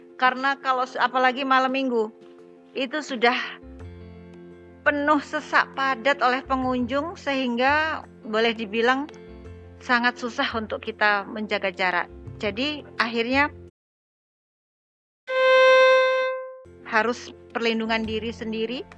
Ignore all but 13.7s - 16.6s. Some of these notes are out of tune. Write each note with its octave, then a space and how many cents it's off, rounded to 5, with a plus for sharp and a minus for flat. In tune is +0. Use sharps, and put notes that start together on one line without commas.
C5 -15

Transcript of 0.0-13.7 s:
Karena kalau apalagi malam minggu itu sudah penuh sesak padat oleh pengunjung sehingga boleh dibilang sangat susah untuk kita menjaga jarak. Jadi akhirnya